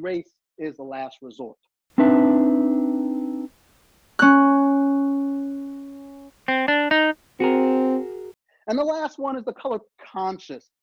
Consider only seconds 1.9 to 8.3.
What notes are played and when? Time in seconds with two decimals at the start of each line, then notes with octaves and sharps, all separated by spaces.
1.98 C4 D4 D#4 B4 E5 A5
4.19 C#4 F#6
6.48 C4
6.68 D4
6.91 D#4
7.40 C4 F#4 G#4 A#4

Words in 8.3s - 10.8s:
And the last one is the color conscious